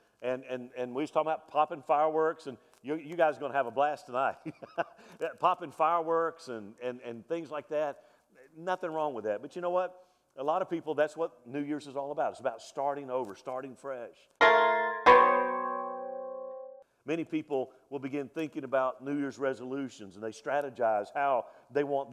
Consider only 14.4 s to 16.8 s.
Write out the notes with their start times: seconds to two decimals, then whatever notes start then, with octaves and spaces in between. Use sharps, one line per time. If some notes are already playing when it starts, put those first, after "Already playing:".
14.41 A3 F4 A#4 C6 G#6 A6
15.06 F#3 B3 C5 C#5 G5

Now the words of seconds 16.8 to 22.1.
Many people will begin thinking about New Year's resolutions and they strategize how they want